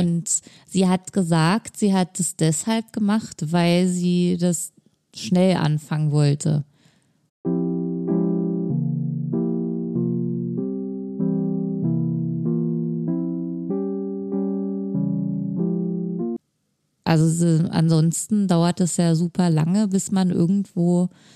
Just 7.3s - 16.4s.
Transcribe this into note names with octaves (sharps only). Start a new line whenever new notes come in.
F3 C4 E4 G4
F3 G#3 C#4 E4 G4
C#3 E3 A#3
F3 A#3 E4 G4
C3 F3 A#3 F4
G3 C4 G4
E3 G3 C4 G4
C3 E3 A#3 E4
E3 A#3 F4
F3 C4 E4
G3 C#4 G4
G3 C#4 G4
C#3 E3 G3 C#4
F3 G#3 E4 G4
A#3 F4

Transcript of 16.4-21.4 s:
Also ansonsten dauert es ja super lange, bis man irgendwo